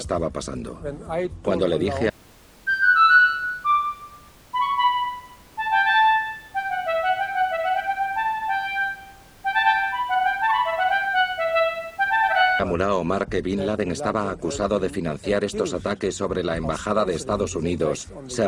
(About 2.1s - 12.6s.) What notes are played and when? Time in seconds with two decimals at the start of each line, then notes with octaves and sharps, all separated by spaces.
2.67 G6
2.82 F#6
2.95 E6
3.09 F#6
3.65 D6
4.54 B5
4.61 C#6
4.77 B5
4.93 B5
5.57 A5
5.71 G5
5.85 A5
6.55 G5
6.70 F#5
6.86 E5
7.03 F#5
7.19 G5
7.34 F#5
7.51 E5
7.64 F#5
7.75 G5
7.87 G5
7.99 G5
8.16 A5
8.32 A5
8.48 G5
9.45 G5
9.54 A5
9.65 G5
9.92 B5
10.09 F#5
10.19 F#5
10.24 G5
10.42 A5
10.49 C#6
10.52 B5
10.65 E5
10.78 F#5
10.90 G5
11.13 F#5
11.38 E5
11.53 E5
11.99 G5
12.11 A5
12.22 G5
12.30 E5
12.34 F#5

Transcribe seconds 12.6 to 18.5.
a Mullah Omar que Bin Laden estaba acusado de financiar estos ataques sobre la embajada de Estados Unidos, se